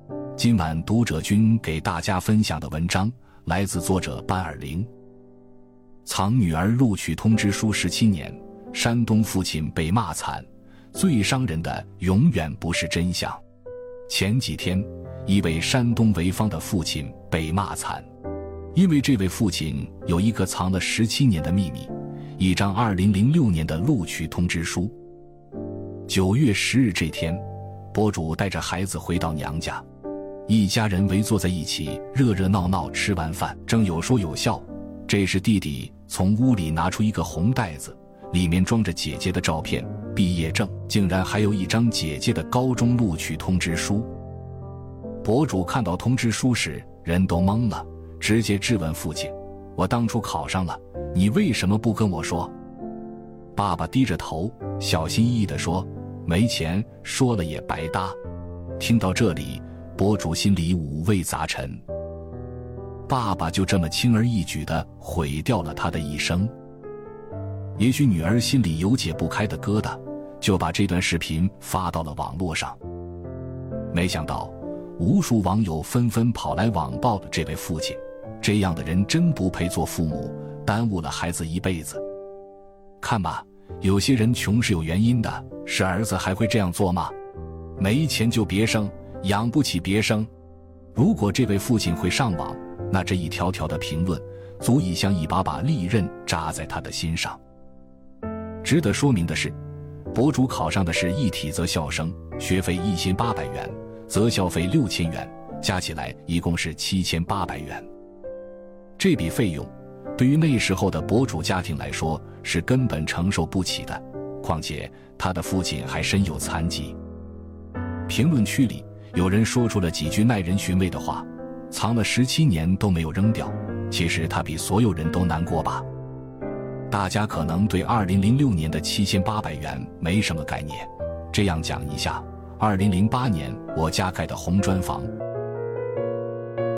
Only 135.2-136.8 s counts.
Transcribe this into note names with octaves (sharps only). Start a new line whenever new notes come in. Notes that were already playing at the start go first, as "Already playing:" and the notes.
Already playing: A#2 B4 C#5 E5
A#2 G#4
A#4
B4
A#2 C#5
A#2 C#5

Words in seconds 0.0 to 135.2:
今晚读者君给大家分享的文章来自作者班尔林。藏女儿录取通知书十七年，山东父亲被骂惨，最伤人的永远不是真相。前几天，一位山东潍坊的父亲被骂惨，因为这位父亲有一个藏了十七年的秘密——一张二零零六年的录取通知书。九月十日这天，博主带着孩子回到娘家。一家人围坐在一起，热热闹闹吃完饭，正有说有笑。这时，弟弟从屋里拿出一个红袋子，里面装着姐姐的照片、毕业证，竟然还有一张姐姐的高中录取通知书。博主看到通知书时，人都懵了，直接质问父亲：“我当初考上了，你为什么不跟我说？”爸爸低着头，小心翼翼地说：“没钱，说了也白搭。”听到这里。博主心里五味杂陈，爸爸就这么轻而易举的毁掉了他的一生。也许女儿心里有解不开的疙瘩，就把这段视频发到了网络上。没想到，无数网友纷纷跑来网暴这位父亲，这样的人真不配做父母，耽误了孩子一辈子。看吧，有些人穷是有原因的，是儿子还会这样做吗？没钱就别生。养不起别生。如果这位父亲会上网，那这一条条的评论足以像一把把利刃扎在他的心上。值得说明的是，博主考上的是一体择校生，学费一千八百元，择校费六千元，加起来一共是七千八百元。这笔费用对于那时候的博主家庭来说是根本承受不起的，况且他的父亲还身有残疾。评论区里。有人说出了几句耐人寻味的话，藏了十七年都没有扔掉。其实他比所有人都难过吧？大家可能对二零零六年的七千八百元没什么概念。这样讲一下：二零零八年我家盖的红砖房，